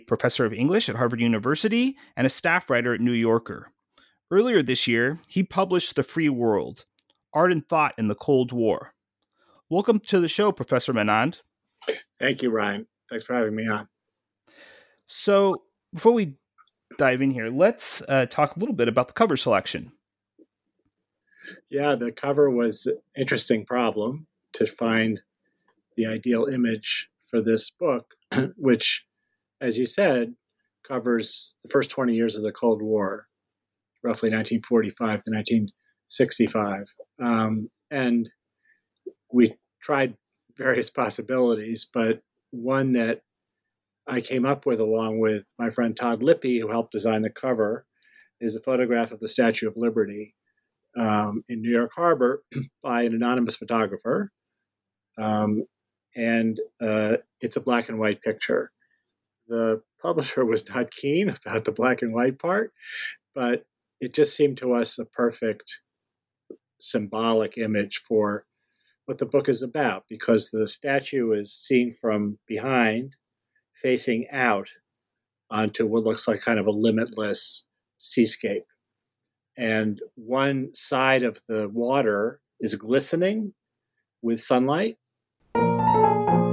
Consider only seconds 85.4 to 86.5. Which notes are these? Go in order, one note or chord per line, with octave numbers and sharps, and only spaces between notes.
A#2 F3 A#4 A#5
A5
A#5
A4 A5
G#4 G#5
A#2 F3 G#4 G#5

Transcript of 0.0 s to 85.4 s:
professor of English at Harvard University and a staff writer at New Yorker. Earlier this year, he published The Free World Art and Thought in the Cold War. Welcome to the show, Professor Menand. Thank you, Ryan. Thanks for having me on. So, before we dive in here, let's uh, talk a little bit about the cover selection. Yeah, the cover was an interesting problem to find the ideal image for this book, which, as you said, covers the first 20 years of the Cold War, roughly 1945 to 1965. Um, and we tried various possibilities, but one that I came up with, along with my friend Todd Lippy, who helped design the cover, is a photograph of the Statue of Liberty um, in New York Harbor by an anonymous photographer. Um, and uh, it's a black and white picture. The publisher was not keen about the black and white part, but it just seemed to us a perfect symbolic image for what the book is about because the statue is seen from behind facing out onto what looks like kind of a limitless seascape. And one side of the water is glistening with sunlight,